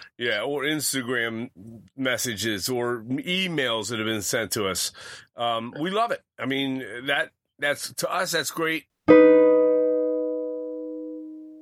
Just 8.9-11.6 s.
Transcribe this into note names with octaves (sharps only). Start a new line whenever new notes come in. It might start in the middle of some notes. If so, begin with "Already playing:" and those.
D#4 B4